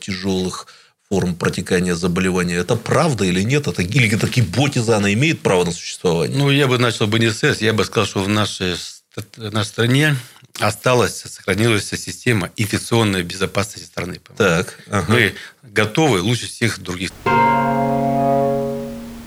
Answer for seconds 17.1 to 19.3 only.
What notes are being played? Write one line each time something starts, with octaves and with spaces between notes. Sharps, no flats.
C#3 A#3 C5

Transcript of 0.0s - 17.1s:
тяжелых форм протекания заболевания. Это правда или нет? Это, или эта гипотеза, она имеет право на существование? Ну, я бы начал бы не с Я бы сказал, что в нашей, в нашей стране осталась, сохранилась система инфекционной безопасности страны. Так. Ага. Мы готовы лучше всех других